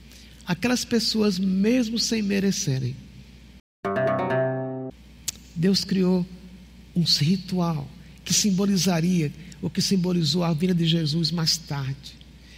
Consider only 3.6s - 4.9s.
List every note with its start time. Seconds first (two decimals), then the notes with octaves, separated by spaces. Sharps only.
3.85 G2
3.96 C3
4.07 G2
4.19 F#3
4.30 C3